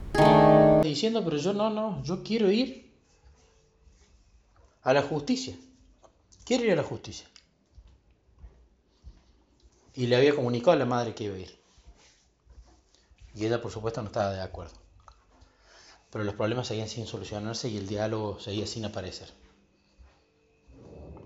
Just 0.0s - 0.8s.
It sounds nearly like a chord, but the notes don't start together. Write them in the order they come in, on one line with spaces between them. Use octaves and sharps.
G#4 D#3 A3 D4